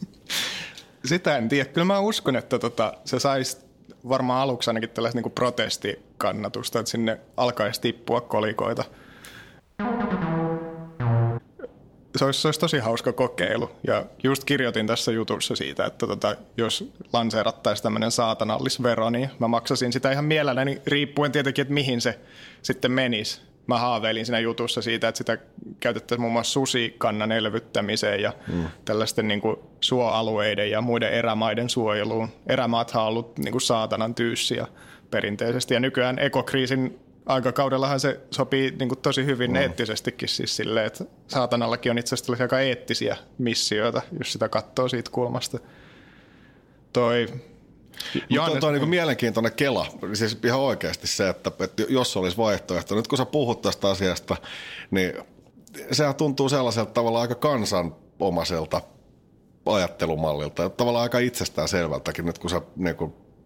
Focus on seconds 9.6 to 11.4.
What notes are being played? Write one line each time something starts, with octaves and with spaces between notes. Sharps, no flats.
G#3
B3
A#3
G#3
F#3
E3
B2
A#2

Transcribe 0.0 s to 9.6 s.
Sitä en tiedä. Kyllä mä uskon, että tota, se saisi varmaan aluksi ainakin tällaista niin protestikannatusta, että sinne alkaisi tippua kolikoita.